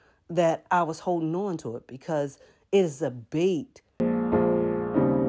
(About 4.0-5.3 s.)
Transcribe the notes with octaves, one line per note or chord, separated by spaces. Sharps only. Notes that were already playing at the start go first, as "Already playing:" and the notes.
Already playing: A#1 A#2 F3 G#3
A#1 A#2 F3 G#3
D#2 C#3 G3 C4 D#4